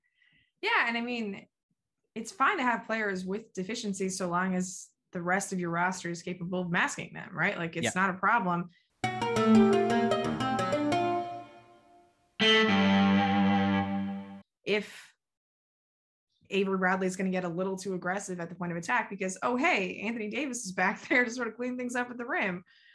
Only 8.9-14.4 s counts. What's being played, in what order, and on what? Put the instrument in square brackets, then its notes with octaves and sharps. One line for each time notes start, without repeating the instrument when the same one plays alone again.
[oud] F#4
A#4
A3
G4
F4
A#3
D#5
D#2
C4
F#3
D4
F4
[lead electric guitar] A3
G2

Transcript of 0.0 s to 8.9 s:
yeah, and I mean, it's fine to have players with deficiencies so long as the rest of your roster is capable of masking them, right? Like it's yeah. not a problem